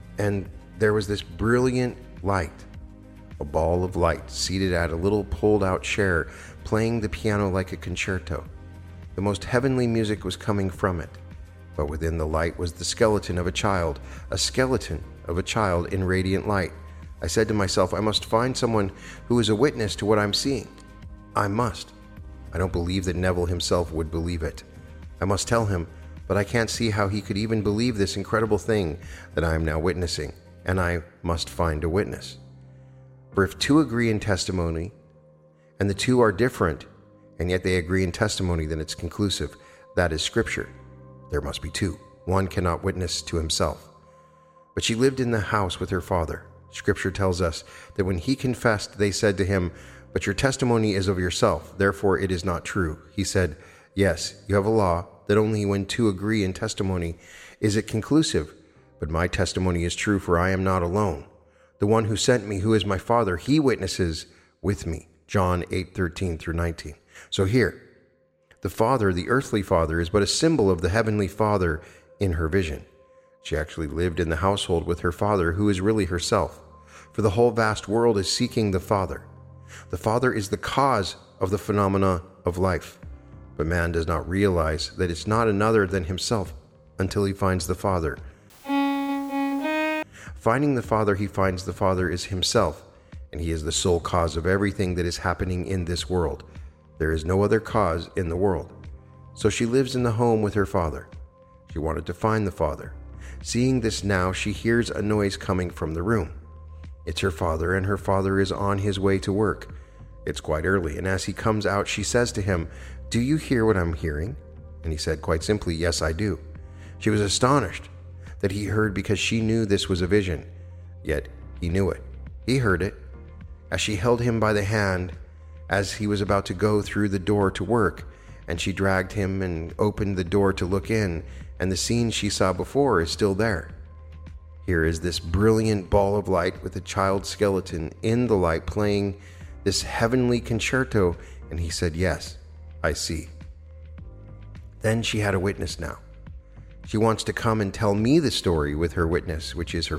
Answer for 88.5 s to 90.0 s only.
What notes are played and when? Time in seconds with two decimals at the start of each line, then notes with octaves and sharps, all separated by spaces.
88.67 C#4
89.30 C#4
89.61 D#4